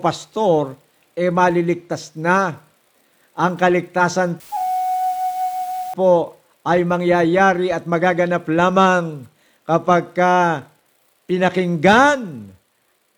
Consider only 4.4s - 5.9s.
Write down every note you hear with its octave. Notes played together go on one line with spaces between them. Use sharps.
G#5
F#5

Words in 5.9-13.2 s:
po ay mangyayari at magaganap lamang kapag ka pinakinggan